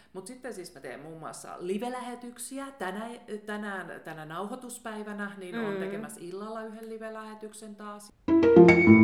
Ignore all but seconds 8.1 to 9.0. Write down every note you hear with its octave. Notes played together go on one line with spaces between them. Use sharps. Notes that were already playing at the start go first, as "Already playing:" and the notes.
E4
A#4
F3
C#7
A2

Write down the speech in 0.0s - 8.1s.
Mutta sitten siis mä teen muun muassa live-lähetyksiä. Tänä, tänään, tänä nauhoituspäivänä niin mm. on tekemässä illalla yhden live-lähetyksen taas.